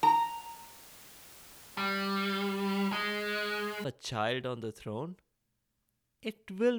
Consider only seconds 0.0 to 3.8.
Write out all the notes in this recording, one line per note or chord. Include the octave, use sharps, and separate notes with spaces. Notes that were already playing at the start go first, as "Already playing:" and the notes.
A#5
G3
G#3